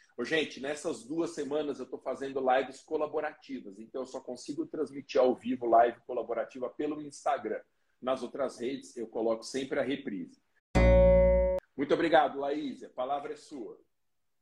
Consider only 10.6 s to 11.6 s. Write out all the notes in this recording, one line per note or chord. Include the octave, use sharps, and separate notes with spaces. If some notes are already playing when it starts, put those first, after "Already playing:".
A#1 F#3